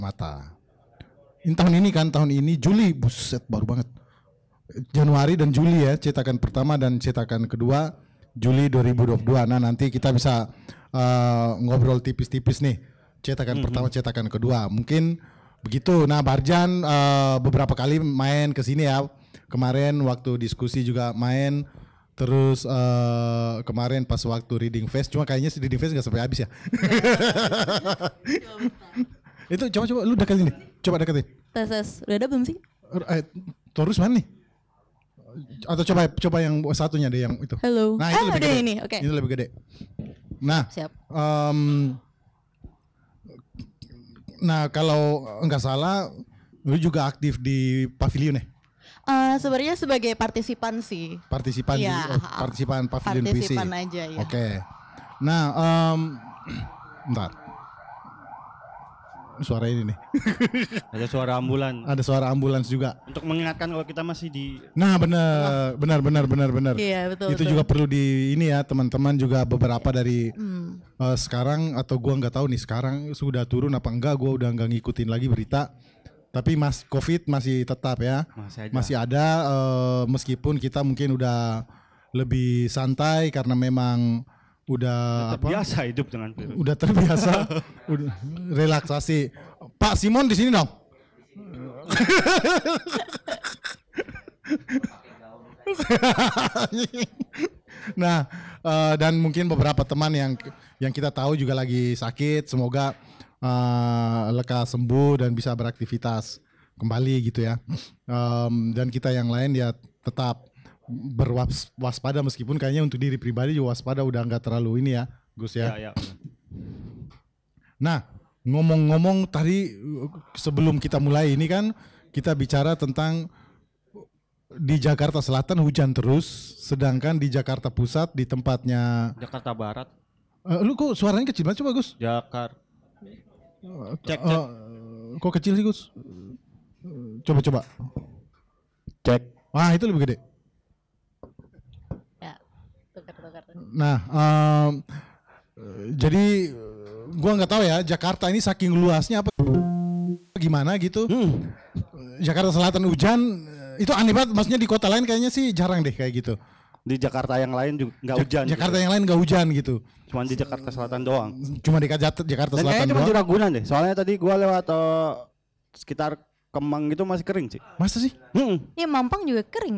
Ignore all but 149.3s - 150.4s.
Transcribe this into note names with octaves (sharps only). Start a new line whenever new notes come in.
C#3
C3
F3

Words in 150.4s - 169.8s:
gimana gitu. Hmm. Jakarta Selatan hujan itu aneh banget. Maksudnya di kota lain kayaknya sih jarang deh kayak gitu. Di Jakarta yang lain juga nggak Ja- hujan. Jakarta gitu. yang lain nggak hujan gitu. Cuman di Jakarta Selatan doang. Cuma di Jakarta, Jakarta Dan Selatan kayaknya cuma di doang. Ragunan deh. Soalnya tadi gua lewat eh, sekitar Kemang gitu masih kering sih. Masa sih? Hmm. Ya Mampang juga kering